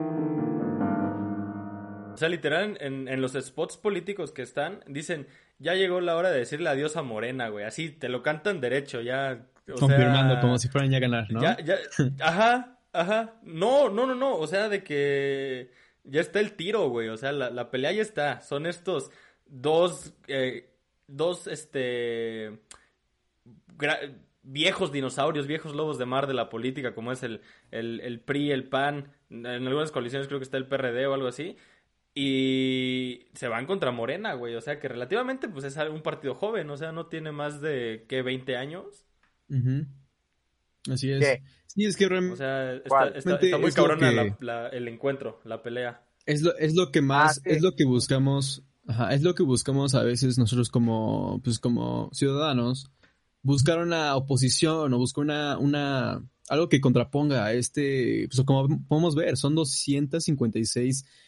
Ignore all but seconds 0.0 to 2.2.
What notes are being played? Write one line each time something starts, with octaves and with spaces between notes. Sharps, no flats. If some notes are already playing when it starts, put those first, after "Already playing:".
Already playing: D#3 E3
D#3
D3
A#2
G#2
G2
G#2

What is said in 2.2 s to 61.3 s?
sea, literal, en, en, los spots políticos que están, dicen, ya llegó la hora de decirle adiós a Morena, güey. Así, te lo cantan derecho, ya. Confirmando, como si fueran ya a ganar, ¿no? Ya, ya, ajá, ajá. No, no, no, no. O sea, de que ya está el tiro, güey. O sea, la, la pelea ya está. Son estos dos, eh, dos, este viejos dinosaurios, viejos lobos de mar de la política, como es el, el, PRI, el PAN, en algunas coaliciones creo que está el PRD o algo así, y se van contra Morena, güey, o sea que relativamente pues es un partido joven, o sea, no tiene más de, ¿qué? 20 años. Así es. Sí, es que realmente... O sea, está, muy cabrona el encuentro, la pelea. Es lo, es lo que más, ah, es lo que buscamos, ajá, es lo que buscamos a veces nosotros como, pues como ciudadanos, buscar una oposición o buscar una, una, algo que contraponga a este, pues como podemos ver, son 256